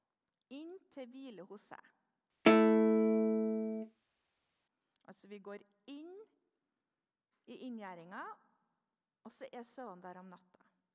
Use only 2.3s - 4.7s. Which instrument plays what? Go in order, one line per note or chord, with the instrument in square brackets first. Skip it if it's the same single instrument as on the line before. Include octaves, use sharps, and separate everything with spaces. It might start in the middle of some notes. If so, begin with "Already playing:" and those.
[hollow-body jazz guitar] A3 E4